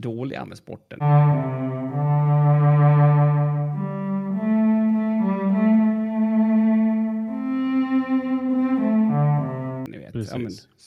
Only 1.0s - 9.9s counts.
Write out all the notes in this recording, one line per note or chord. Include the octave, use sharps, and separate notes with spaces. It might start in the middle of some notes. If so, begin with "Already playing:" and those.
Already playing: D3
C3
D3
G3
A3
A3
G3
A3
A3
C4
C4
A3
D3
C3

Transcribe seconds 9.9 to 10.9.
Ni vet. Ja, men,